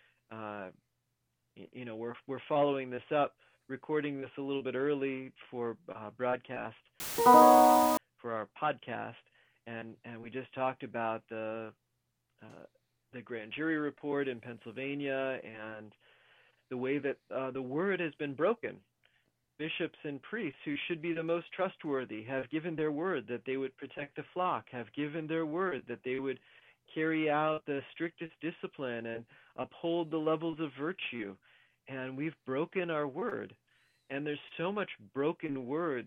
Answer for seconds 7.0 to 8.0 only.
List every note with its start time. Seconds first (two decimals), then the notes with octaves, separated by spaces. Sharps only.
7.18 A#4
7.26 B3
7.33 D#4
7.41 C#5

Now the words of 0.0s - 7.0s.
uh, you know, we're we're following this up, recording this a little bit early for uh, broadcast